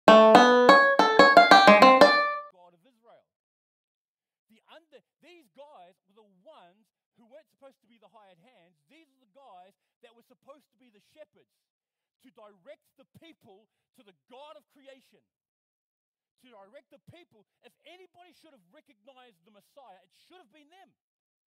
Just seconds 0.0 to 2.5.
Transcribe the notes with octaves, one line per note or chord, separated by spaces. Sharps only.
A3
B3
C#5
A4
C#5
F5
G4
G#3
C4
D5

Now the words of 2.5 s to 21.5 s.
God of Israel. The under, these guys were the ones who weren't supposed to be the hired hands. These are the guys that were supposed to be the shepherds to direct the people to the God of creation. To direct the people. If anybody should have recognized the Messiah, it should have been them.